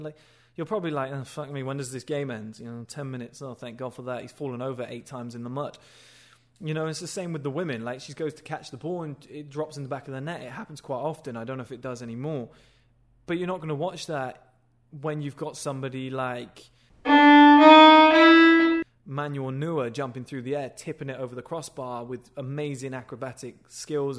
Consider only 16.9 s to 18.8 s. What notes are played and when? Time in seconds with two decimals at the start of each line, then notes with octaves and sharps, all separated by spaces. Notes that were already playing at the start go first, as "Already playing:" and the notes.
17.05 D4
17.59 D#4
18.13 E4